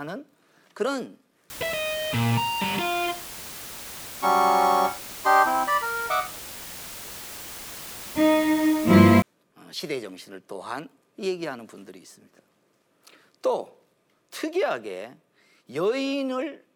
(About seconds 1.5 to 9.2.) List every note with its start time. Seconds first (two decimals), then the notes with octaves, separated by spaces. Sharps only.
1.62 E5
1.74 D#5
2.14 A#2
2.37 A#5
2.62 G3 A#5
2.79 F4 F5
4.22 F#3 G3 C#4 C#6
5.25 D4 G4 D#5 C6
5.46 C4 E4
5.67 D5 B5
5.82 A#4
6.10 D#5 E5 F#5 D6
8.18 D#4
8.88 G2 F3 A#3 E4 F4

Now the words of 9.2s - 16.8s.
어, 시대 정신을 또한 얘기하는 분들이 있습니다. 또 특이하게 여인을